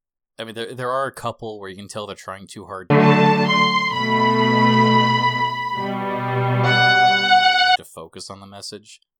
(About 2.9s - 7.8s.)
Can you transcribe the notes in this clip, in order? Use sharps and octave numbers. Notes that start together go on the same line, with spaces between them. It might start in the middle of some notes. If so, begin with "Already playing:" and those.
Already playing: D3 F#3 A3
A5
C6
B2 A3 B5
B2 G3
F#5